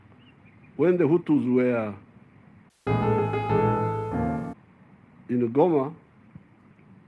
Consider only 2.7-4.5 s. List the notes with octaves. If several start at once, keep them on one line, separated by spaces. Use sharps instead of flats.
A#1 A2 E3 G#3 G#4
A4
G#4
G#4
A#1 A2 E3 G#3 A4
D#2 C#3 F3 A#3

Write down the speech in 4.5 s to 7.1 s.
in Goma,